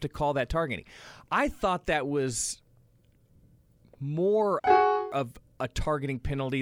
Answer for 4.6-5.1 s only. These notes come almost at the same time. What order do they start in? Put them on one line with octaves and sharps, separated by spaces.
F#5 G#4 F#4